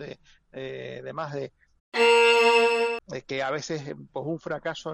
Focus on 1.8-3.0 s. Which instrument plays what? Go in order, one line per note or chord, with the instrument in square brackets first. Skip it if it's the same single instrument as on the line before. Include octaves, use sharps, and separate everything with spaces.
[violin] A#3 E7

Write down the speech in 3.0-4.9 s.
que a veces pues un fracaso